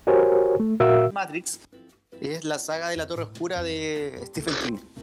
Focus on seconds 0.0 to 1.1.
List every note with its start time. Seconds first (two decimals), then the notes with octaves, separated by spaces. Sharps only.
0.07 F#4 G4 A#4 C5 C#5 G#5
0.60 A3
0.80 A#2 F#4 A#4 E5 F5 E6